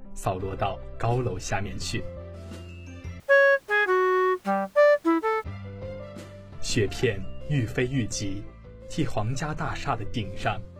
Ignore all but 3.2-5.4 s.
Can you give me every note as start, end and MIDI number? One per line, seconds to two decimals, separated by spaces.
3.29 3.54 73
3.69 3.84 68
3.87 4.33 66
4.45 4.64 55
4.76 4.93 74
5.05 5.18 64
5.22 5.39 69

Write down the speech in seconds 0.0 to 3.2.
扫落到高楼下面去，